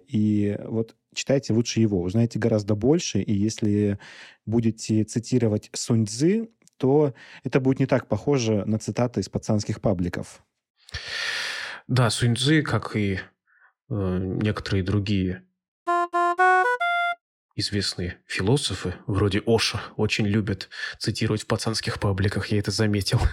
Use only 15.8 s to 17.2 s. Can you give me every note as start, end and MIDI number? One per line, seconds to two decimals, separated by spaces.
15.88 16.04 65
16.14 16.32 65
16.39 16.62 66
16.64 16.74 71
16.80 17.12 77